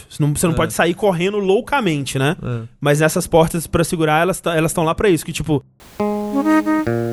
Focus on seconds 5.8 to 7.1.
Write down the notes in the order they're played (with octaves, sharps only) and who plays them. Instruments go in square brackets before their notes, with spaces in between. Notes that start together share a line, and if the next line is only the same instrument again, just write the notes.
[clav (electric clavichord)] G#3
[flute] C#4
D#4
D#4
[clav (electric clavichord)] A#2